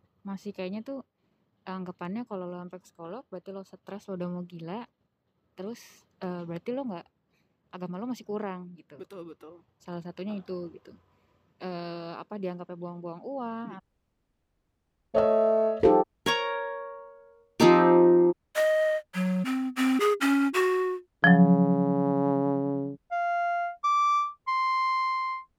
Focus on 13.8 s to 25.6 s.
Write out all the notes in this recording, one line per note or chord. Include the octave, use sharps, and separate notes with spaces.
A3 C#5 D#5 E5
F3 D#4 G4 A4
A#4 C#5 A#5
F3 C4 D#4 G4
D#5
F#3
C4
C4
G#4
C#4
F#4
C#3 F3 F#3
F5
D6
C6